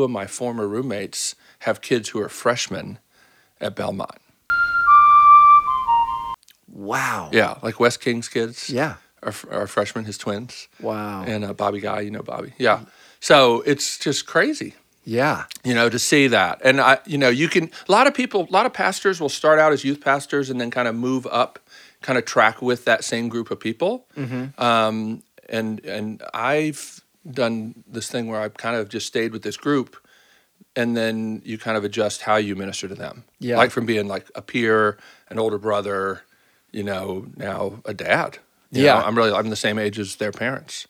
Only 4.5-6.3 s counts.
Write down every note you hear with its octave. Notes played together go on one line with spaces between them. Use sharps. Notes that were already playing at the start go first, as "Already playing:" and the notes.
Already playing: F6
D6
C6
A#5
C6